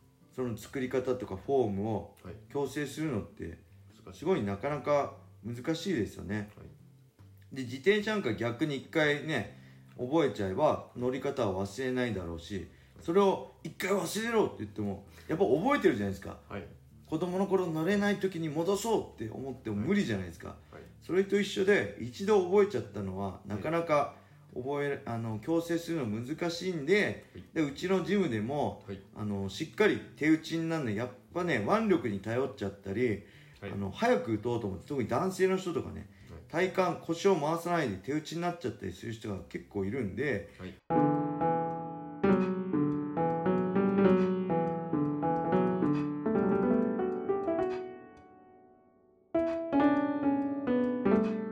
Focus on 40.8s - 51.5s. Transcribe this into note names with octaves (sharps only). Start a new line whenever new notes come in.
E3
D3
E3
G3
F#3
D3
E3
F#3
G3
G3
F#3
E3
D3
E3
E3
F#3
D3
A3
G3
F#3
G3
B3
A3
F#4
G4
E4
F#4
E4
C#4
D4
C#4
B3
G3
A3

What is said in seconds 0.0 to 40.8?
その作り方とかフォームをはい。強制するのってすごいなかなか難しいですよね。はい。で自転車なんか逆に一回ね覚えちゃえば乗り方は忘れないだろうしそれを一回忘れろって言ってもやっぱ覚えてるじゃないですか。はい。子供の頃乗れない時に戻そうって思っても無理じゃないですか、はい。それと一緒で一度覚えちゃったのはなかなか覚えあの強制するの難しいんででうちのジムでも、はい。あのしっかり手打ちになるのやっぱね腕力に頼っちゃったり、はい。あの早く打とうと思って特に男性の人とかね体幹腰を回さないで手打ちになっちゃったりする人が結構いるんで、はい。